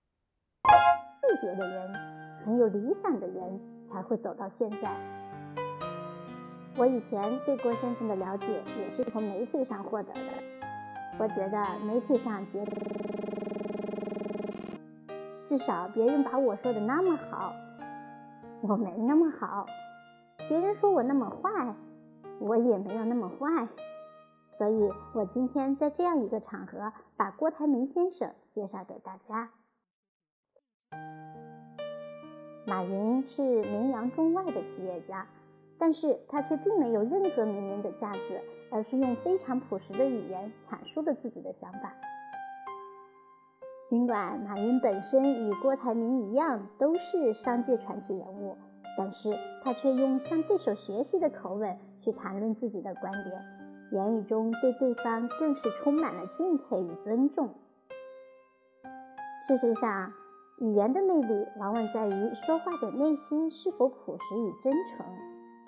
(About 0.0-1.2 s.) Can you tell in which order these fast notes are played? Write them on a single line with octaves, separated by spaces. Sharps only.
C6 G#5 F5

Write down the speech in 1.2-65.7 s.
节的人，很有理想的人，才会走到现在。我以前对郭先生的了解也是从媒体上获得的。我觉得媒体上觉得，至少别人把我说的那么好，我没那么好；别人说我那么坏，我也没有那么坏。所以我今天在这样一个场合，把郭台铭先生介绍给大家。马云是名扬中外的企业家，但是他却并没有任何名人的架子，而是用非常朴实的语言阐述了自己的想法。尽管马云本身与郭台铭一样都是商界传奇人物，但是他却用向对手学习的口吻去谈论自己的观点。言语中对对方更是充满了敬佩与尊重。事实上，语言的魅力往往在于说话者内心是否朴实与真诚。